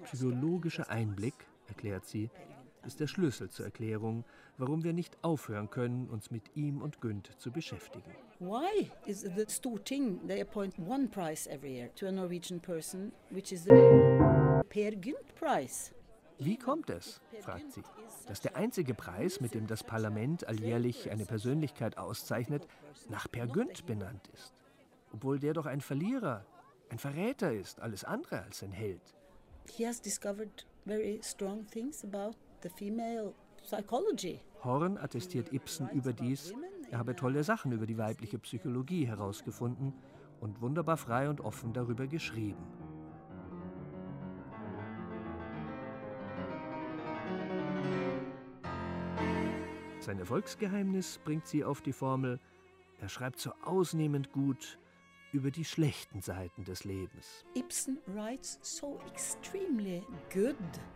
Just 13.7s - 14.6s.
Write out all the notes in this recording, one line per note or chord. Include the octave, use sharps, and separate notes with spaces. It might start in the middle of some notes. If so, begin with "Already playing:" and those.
Already playing: C3 A#4 C5
C3
D2